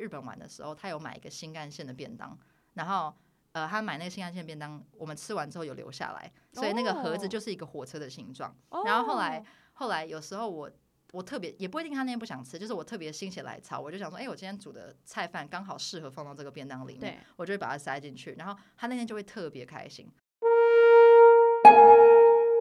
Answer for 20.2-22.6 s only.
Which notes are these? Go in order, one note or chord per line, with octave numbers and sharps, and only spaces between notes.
A#4
A#4 G#5